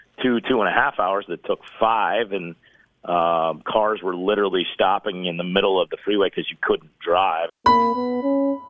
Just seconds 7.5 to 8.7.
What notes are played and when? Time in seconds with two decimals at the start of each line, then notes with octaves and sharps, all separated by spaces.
7.66 A#3 B5
7.95 B3
8.23 C#4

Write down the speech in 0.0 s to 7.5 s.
two two and a half hours that took five, and um, cars were literally stopping in the middle of the freeway because you couldn't drive.